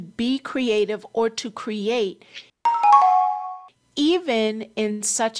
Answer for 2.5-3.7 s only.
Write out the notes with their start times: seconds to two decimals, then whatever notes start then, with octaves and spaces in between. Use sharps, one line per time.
2.65 A#5
2.74 E6
2.83 G#5
2.93 C#6
3.02 F#5